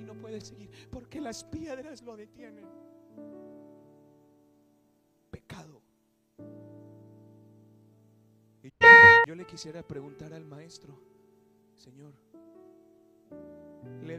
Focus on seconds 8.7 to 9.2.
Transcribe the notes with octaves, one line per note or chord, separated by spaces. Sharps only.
A#4